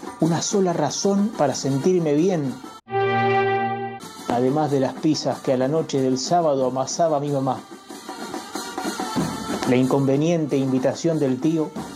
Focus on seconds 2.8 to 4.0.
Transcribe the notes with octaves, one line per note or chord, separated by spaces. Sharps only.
A#2 G4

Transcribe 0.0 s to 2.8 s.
una sola razón para sentirme bien,